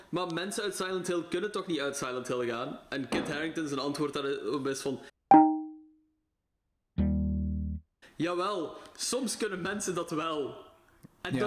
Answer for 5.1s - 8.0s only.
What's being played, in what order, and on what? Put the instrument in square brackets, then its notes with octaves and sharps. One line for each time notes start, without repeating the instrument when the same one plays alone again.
[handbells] D#4 G5
[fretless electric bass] D#2 G3